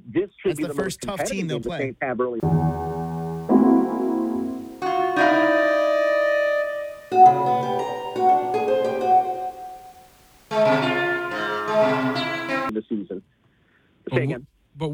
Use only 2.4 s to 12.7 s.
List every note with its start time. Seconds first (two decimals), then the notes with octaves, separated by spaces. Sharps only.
2.43 E2
3.49 G#3 A#3 C4 E4 F#4 G#4
4.82 F4 F#4
5.16 D#4 E4 D5 D#5 F5
7.12 F#4
7.26 C#3
7.46 B3
7.63 G4
7.79 A#5
8.16 F#4
8.29 D4
8.54 G#4
8.68 C5
8.84 G4
9.01 F#4
10.51 G#3
10.65 B2
10.82 F4
11.31 G#2
11.68 G#3
11.81 B2
12.15 E4
12.49 C4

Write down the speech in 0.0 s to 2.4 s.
this should That's be the the, first most tough team they'll game the play. Saints have early